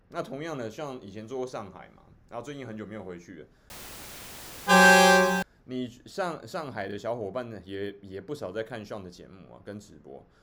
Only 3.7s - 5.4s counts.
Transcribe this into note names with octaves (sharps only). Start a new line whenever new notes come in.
F#3 G4 C5 G#5